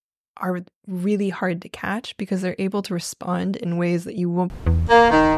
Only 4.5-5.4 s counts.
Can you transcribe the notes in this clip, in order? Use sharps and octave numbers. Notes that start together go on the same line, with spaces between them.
E2
A#3
D#3